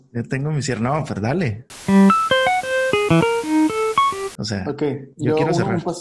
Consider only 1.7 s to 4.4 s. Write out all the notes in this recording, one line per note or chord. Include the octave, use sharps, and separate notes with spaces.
G3
E6
C5
F#5
C5
G#4
E3
A#4
D#4
A4
C#6
G4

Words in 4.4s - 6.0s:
O sea, yo, quiero cerrar.